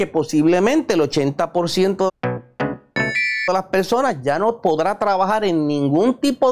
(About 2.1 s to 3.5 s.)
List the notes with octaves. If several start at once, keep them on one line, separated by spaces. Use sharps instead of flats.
B1 B2 F#3
D2 C#3 G#3 B3
C#2 B2 A3 A6 C#7
B6 D7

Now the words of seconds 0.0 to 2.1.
que posiblemente el 80%